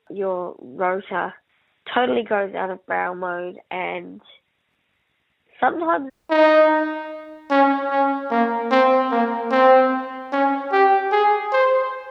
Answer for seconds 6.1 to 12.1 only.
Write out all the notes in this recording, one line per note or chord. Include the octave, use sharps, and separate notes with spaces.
D#4
C#4
C#4
A#3
C4
A#3
C4
C#4
G4
G#4
C5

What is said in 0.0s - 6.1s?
your rotor totally goes out of braille mode and sometimes